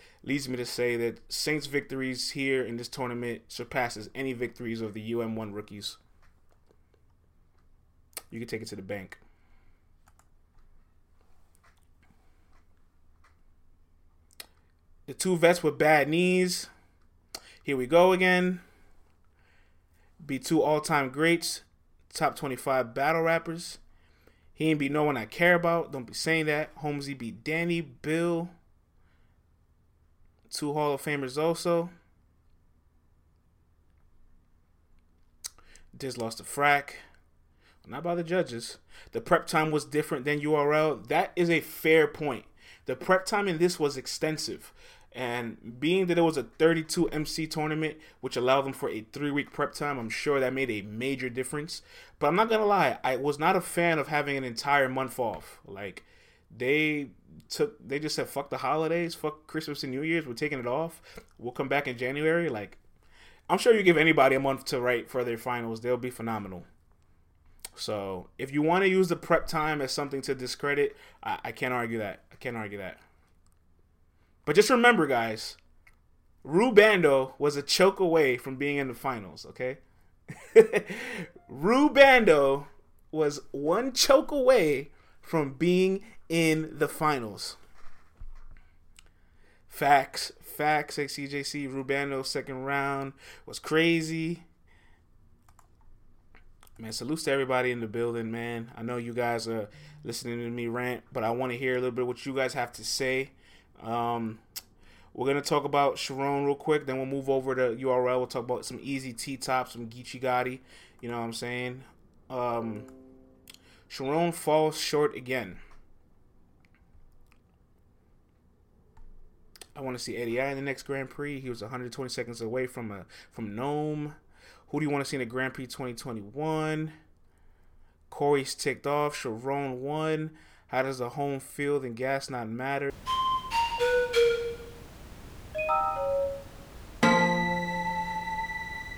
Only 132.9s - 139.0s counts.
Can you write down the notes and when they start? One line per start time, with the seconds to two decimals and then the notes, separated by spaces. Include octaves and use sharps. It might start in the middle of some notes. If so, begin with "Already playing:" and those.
133.07 C6
133.52 A#5
133.79 B4
134.14 A#4
135.55 D#5 D#7
135.68 G5 A#5 D#6 E6
135.96 C#5
137.03 F3 A#3 A5 B6